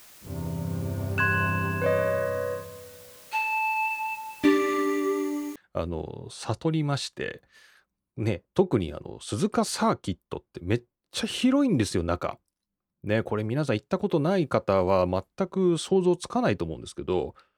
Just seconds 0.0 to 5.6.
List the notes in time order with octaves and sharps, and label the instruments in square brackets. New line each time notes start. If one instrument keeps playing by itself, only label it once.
[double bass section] E2 G2 C3
[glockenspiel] C6 G#6 E7 [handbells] F#6
[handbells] B4 C#5 D#5
[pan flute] A5
[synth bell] D4 [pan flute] G4